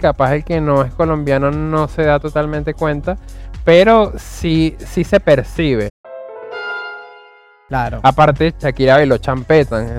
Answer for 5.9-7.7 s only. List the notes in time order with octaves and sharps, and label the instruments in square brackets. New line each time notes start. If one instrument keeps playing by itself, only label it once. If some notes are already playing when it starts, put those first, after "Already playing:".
[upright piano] C5 E5
A4
B4
A4
[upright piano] G#4 B4 [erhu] F5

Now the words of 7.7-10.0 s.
Claro. Aparte, Shakira bailó champetan.